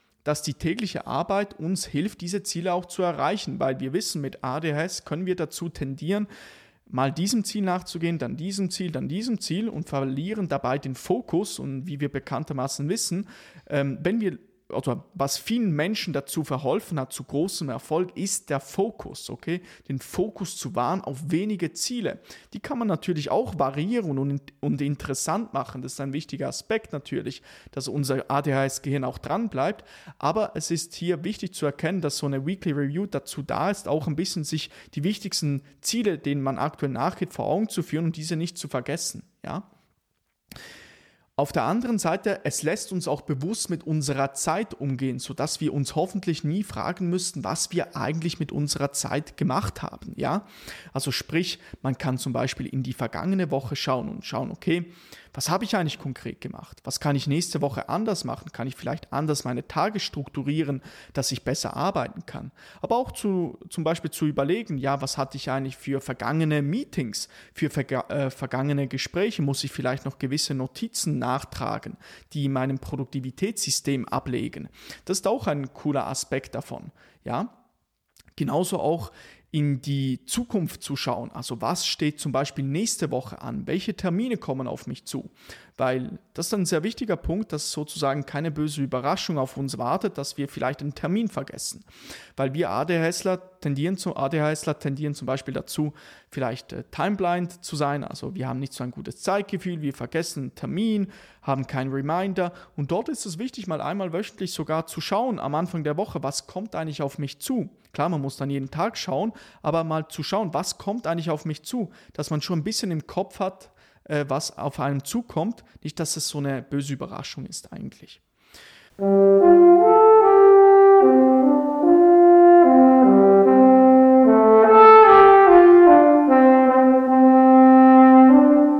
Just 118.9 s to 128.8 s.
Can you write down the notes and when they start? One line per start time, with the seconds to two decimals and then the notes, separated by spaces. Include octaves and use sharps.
119.00 G3
119.41 F4
119.80 A4
120.21 G4
121.02 C4
121.43 D4
121.83 F4
122.64 C4
123.04 G3
123.45 C4
124.25 A3
124.66 A4
125.06 G4
125.47 F4
125.87 D4
126.28 C4
126.68 C4
127.08 C4
128.30 D4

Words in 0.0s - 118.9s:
dass die tägliche Arbeit uns hilft, diese Ziele auch zu erreichen, weil wir wissen, mit ADHS können wir dazu tendieren, mal diesem Ziel nachzugehen, dann diesem Ziel, dann diesem Ziel und verlieren dabei den Fokus. Und wie wir bekanntermaßen wissen, ähm, wenn wir oder was vielen Menschen dazu verholfen hat, zu großem Erfolg, ist der Fokus, okay? Den Fokus zu wahren auf wenige Ziele. Die kann man natürlich auch variieren und, und interessant machen. Das ist ein wichtiger Aspekt natürlich, dass unser ADHS-Gehirn auch dran bleibt. Aber es ist hier wichtig zu erkennen, dass so eine Weekly Review dazu da ist, auch ein bisschen sich die wichtigsten Ziele, denen man aktuell nachgeht, vor Augen zu führen und diese nicht zu vergessen, ja? Auf der anderen Seite, es lässt uns auch bewusst mit unserer Zeit umgehen, sodass wir uns hoffentlich nie fragen müssten, was wir eigentlich mit unserer Zeit gemacht haben. Ja, also sprich, man kann zum Beispiel in die vergangene Woche schauen und schauen, okay, was habe ich eigentlich konkret gemacht? Was kann ich nächste Woche anders machen? Kann ich vielleicht anders meine Tage strukturieren, dass ich besser arbeiten kann? Aber auch zu, zum Beispiel zu überlegen, ja, was hatte ich eigentlich für vergangene Meetings, für verga äh, vergangene Gespräche? Muss ich vielleicht noch gewisse Notizen nachtragen, die in meinem Produktivitätssystem ablegen? Das ist auch ein cooler Aspekt davon, ja? Genauso auch in die Zukunft zu schauen. Also was steht zum Beispiel nächste Woche an? Welche Termine kommen auf mich zu? Weil das ist ein sehr wichtiger Punkt, dass sozusagen keine böse Überraschung auf uns wartet, dass wir vielleicht einen Termin vergessen. Weil wir ADHSler tendieren zu, ADHSler tendieren zum Beispiel dazu, vielleicht äh, timeblind zu sein. Also wir haben nicht so ein gutes Zeitgefühl, wir vergessen einen Termin, haben keinen Reminder. Und dort ist es wichtig, mal einmal wöchentlich sogar zu schauen am Anfang der Woche, was kommt eigentlich auf mich zu. Klar, man muss dann jeden Tag schauen, aber mal zu schauen, was kommt eigentlich auf mich zu, dass man schon ein bisschen im Kopf hat, äh, was auf einem zukommt. Nicht, dass es so eine böse Überraschung ist eigentlich.